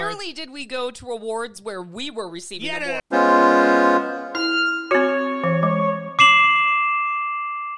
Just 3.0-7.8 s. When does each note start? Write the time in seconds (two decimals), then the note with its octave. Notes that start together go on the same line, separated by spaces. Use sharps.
3.12 G#3 B3 C#4 F4 C5
4.35 E4 F6
4.91 C4 F#4 C#5
5.44 E3
5.63 G#3
6.19 D6 C7 E7 F#7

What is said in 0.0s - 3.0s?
rarely did we go to awards where we were receiving Yeah, no, awards.